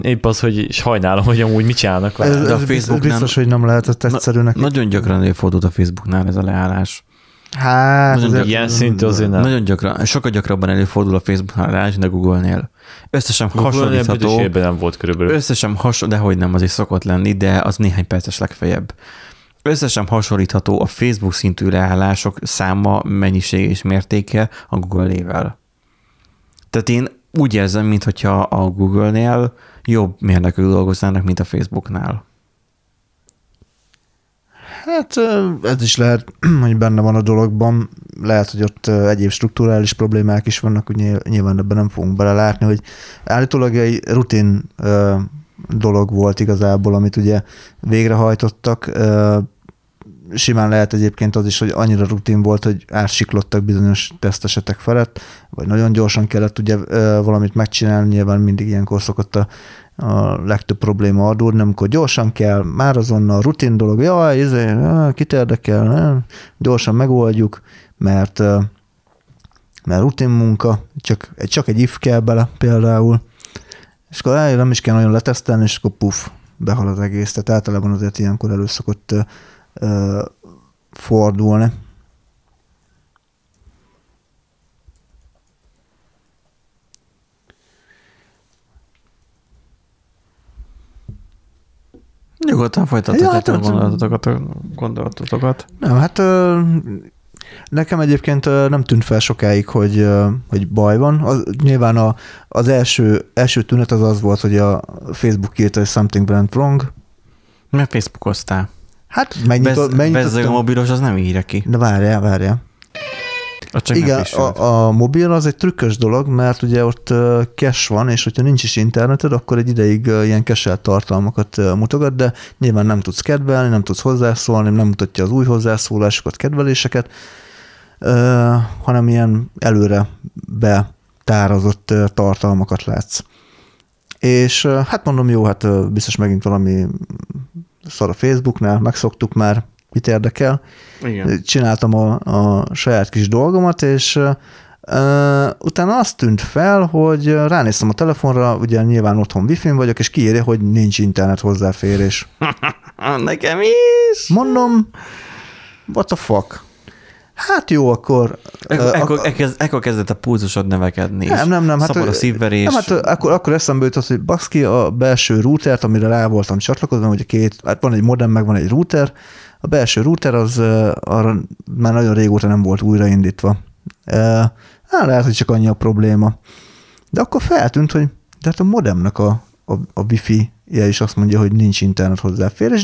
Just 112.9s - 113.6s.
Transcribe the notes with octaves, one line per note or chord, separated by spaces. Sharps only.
D#5
D5
C5
G4
B4